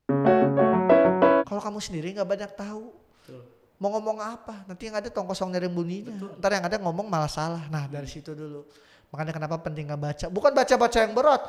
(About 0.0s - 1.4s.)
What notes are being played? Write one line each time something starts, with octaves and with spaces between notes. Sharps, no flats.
C#3
A3 F#4 C#5
C#3
A3 F#4 C#5
F#3
C#4 E4 B4 E5
F#3
C#4 E4 B4 E5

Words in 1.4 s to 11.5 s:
Kalau kamu sendiri nggak banyak tahu, Betul. Mau ngomong apa? Nanti yang ada tong kosong dari bunyinya. Ntar yang ada ngomong malah salah. Nah dari situ dulu. Makanya kenapa penting nggak baca? Bukan baca-baca yang berat.